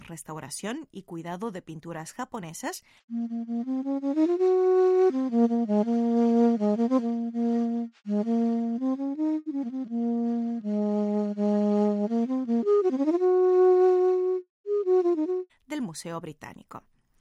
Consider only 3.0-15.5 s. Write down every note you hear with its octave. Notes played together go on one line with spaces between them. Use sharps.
A#3
A#3
A#3
C4
C#4
C#4
D#4
F4
F#4
C4
A#3
A#3
G#3
A#3
G#3
A#3
C4
A#3
A#3
G#3
A#3
C4
C#4
D#4
D#4
C#4
A#3
C4
G#3
A#3
G#3
G#3
A#3
C4
A#3
G#4
F#4
C4
C#4
D#4
F4
F#4
G#4
F#4
F4
D#4
F#4